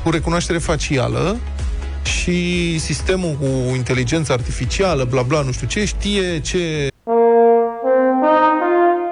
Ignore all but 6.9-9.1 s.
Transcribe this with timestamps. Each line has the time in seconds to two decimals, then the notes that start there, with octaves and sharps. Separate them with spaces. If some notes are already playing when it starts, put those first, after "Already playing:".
7.08 A#3
7.84 C4
8.22 D#4
8.61 F4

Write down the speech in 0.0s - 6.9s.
cu recunoaștere facială și sistemul cu inteligență artificială, bla bla, nu știu ce, știe ce